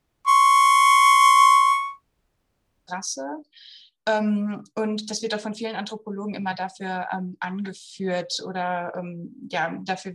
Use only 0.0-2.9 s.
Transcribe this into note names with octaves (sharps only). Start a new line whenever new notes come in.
C6 C#6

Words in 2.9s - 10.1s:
Rasse und das wird auch von vielen Anthropologen immer dafür ähm, angeführt oder ähm, ja, dafür